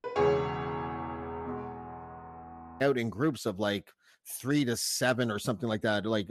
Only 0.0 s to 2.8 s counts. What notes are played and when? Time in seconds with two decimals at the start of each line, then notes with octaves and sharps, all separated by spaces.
0.04 B4
0.16 E1 E2 C#3 G#4 C#5
1.45 B1 B2 G#3